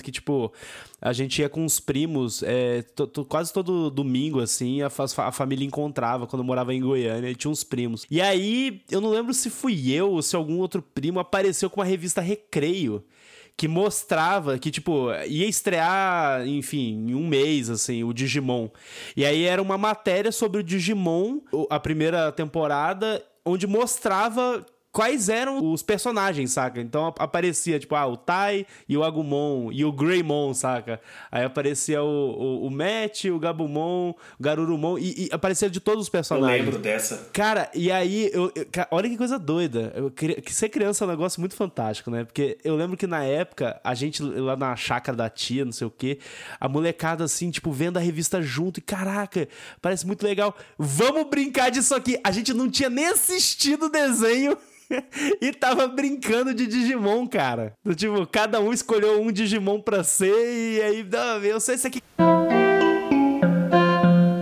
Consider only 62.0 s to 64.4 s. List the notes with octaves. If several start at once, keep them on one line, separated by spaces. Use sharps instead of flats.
F3 E4
A#3 G4
E4
C#4
F3
F3 F4
F3